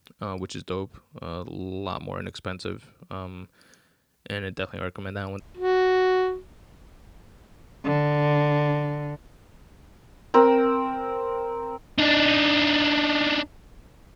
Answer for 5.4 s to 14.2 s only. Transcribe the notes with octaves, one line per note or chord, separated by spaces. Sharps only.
F#4
D3
C4 A#4 G5
D4 D#4